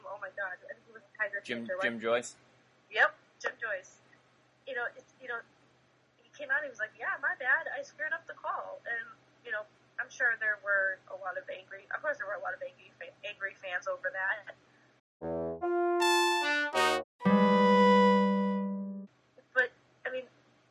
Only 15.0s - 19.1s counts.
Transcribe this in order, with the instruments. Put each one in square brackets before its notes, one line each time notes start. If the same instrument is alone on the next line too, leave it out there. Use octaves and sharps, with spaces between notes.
[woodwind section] E2
F4
[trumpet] A5
[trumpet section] D4
[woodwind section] D#2 [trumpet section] D#4 [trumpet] F#4
[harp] G3 G#3 [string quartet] B4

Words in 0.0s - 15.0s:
Oh my god, I think it was Tiger Jim Panther, Jim Joyce. Yep, Jim Joyce. You know, it's, you know, he came out. He was like, "Yeah, my bad. I screwed up the call." And you know, I'm sure there were a lot of angry. Of course, there were a lot of angry angry fans over that.